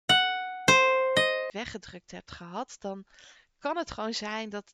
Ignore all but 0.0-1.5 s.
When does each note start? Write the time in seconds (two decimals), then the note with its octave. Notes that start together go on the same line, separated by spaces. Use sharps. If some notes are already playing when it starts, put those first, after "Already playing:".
0.09 F#5
0.68 C5
1.17 D#5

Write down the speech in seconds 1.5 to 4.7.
weggedrukt hebt gehad, dan kan het gewoon zijn dat